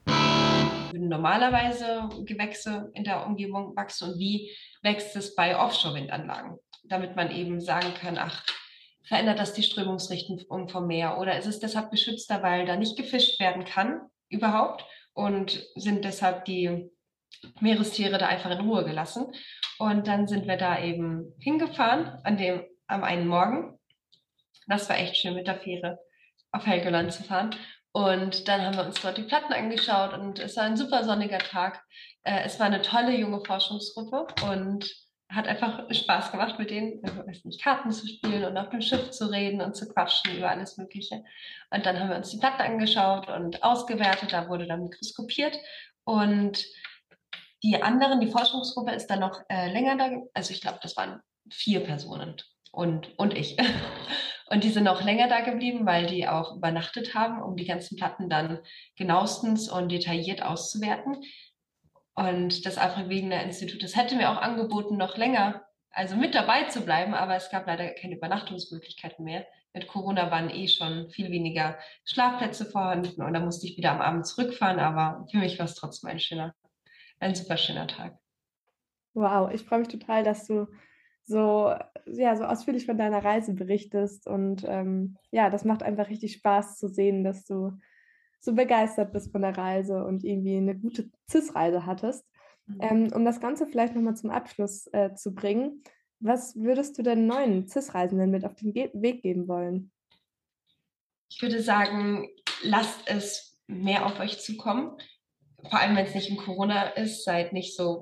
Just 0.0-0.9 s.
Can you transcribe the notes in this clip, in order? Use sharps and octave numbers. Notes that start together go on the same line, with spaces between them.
D2 E4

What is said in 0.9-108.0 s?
würden normalerweise Gewächse in der Umgebung wachsen und wie wächst es bei Offshore-Windanlagen, damit man eben sagen kann, ach, verändert das die Strömungsrichtung vom Meer oder ist es deshalb geschützter, weil da nicht gefischt werden kann überhaupt und sind deshalb die Meerestiere da einfach in Ruhe gelassen. Und dann sind wir da eben hingefahren an dem, am einen Morgen das war echt schön mit der Fähre auf Helgoland zu fahren. Und dann haben wir uns dort die Platten angeschaut und es war ein super sonniger Tag. Äh, es war eine tolle junge Forschungsgruppe und hat einfach Spaß gemacht, mit denen, weiß nicht, Karten zu spielen und auf dem Schiff zu reden und zu quatschen über alles Mögliche. Und dann haben wir uns die Platten angeschaut und ausgewertet. Da wurde dann mikroskopiert und die anderen, die Forschungsgruppe ist dann noch äh, länger da, also ich glaube, das waren vier Personen und, und ich. Und die sind auch länger da geblieben, weil die auch übernachtet haben, um die ganzen Platten dann genauestens und detailliert auszuwerten. Und das Alfred Wegener Institut, das hätte mir auch angeboten, noch länger, also mit dabei zu bleiben, aber es gab leider keine Übernachtungsmöglichkeiten mehr. Mit Corona waren eh schon viel weniger Schlafplätze vorhanden und da musste ich wieder am Abend zurückfahren, aber für mich war es trotzdem ein schöner, ein super schöner Tag. Wow, ich freue mich total, dass du so, ja, so ausführlich von deiner Reise berichtest. Und ähm, ja, das macht einfach richtig Spaß zu sehen, dass du so begeistert bist von der Reise und irgendwie eine gute CIS-Reise hattest. Mhm. Ähm, um das Ganze vielleicht nochmal zum Abschluss äh, zu bringen, was würdest du denn neuen CIS-Reisenden mit auf den Ge Weg geben wollen? Ich würde sagen, lasst es mehr auf euch zukommen vor allem wenn es nicht in Corona ist, seid nicht so